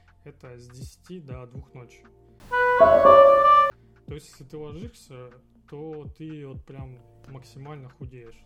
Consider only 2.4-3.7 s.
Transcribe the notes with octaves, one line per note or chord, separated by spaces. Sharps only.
B4
C#5 E5
D5
C#5 D5
D5
D5